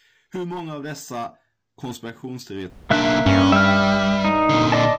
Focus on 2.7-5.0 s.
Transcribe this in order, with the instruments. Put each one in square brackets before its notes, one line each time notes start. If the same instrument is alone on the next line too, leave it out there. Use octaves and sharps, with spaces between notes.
[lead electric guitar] B1 D4 [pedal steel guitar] A#3 E5 F#6
[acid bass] G2 [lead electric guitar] C#4
[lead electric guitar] G3 [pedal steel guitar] E5 F6
[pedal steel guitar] D#4
[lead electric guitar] A#2 D3
[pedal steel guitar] D5 D#5 A5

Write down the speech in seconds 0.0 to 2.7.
Hur många av dessa konspirationsteorier